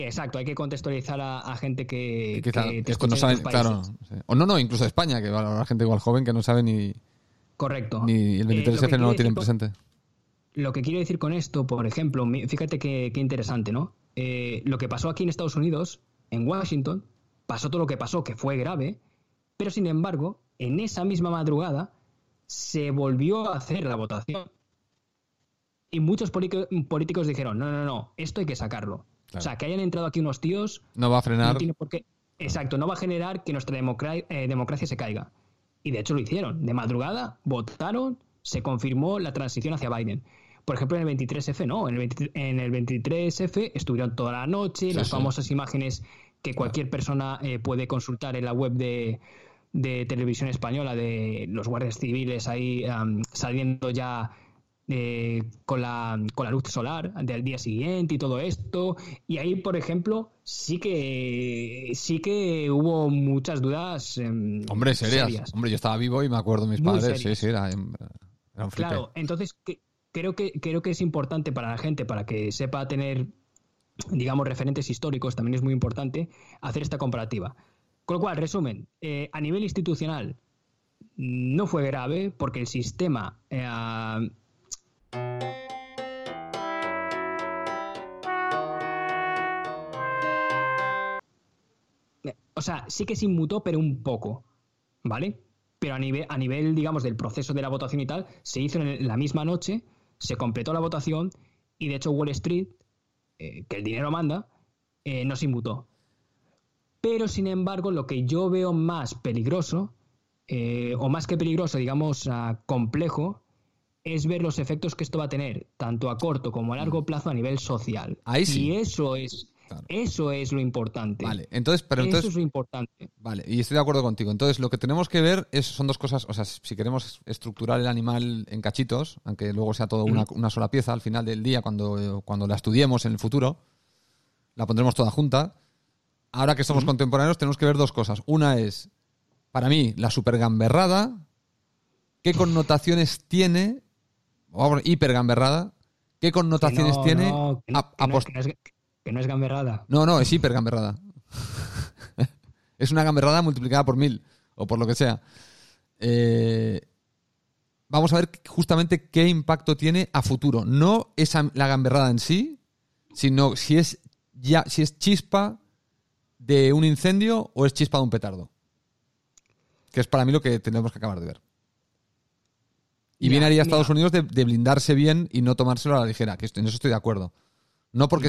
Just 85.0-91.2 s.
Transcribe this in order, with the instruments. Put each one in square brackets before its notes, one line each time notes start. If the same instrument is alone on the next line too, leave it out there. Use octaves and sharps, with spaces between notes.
[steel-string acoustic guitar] B2
C4
C4
C4
E2
[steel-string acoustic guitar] G3 [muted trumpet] E4
[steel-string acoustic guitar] F#2
F#2
F#2
G3
F#2
[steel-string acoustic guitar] E2 [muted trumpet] F#4
[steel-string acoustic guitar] D#3
[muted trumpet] F#4
[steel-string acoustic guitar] D#3
E2
E2
D#3
[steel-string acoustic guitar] C3 [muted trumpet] C5
[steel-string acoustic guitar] D#4
C3
G3